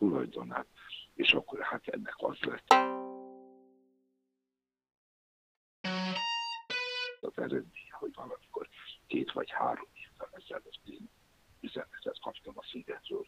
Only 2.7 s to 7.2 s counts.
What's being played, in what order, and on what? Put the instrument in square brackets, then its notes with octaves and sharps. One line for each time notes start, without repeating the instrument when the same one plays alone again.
[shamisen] G3 C4
[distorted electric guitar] F#3
A#5
B4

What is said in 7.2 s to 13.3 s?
az eredménye, hogy valamikor két vagy három évvel ezelőtt én üzenetet kaptam a szigetről,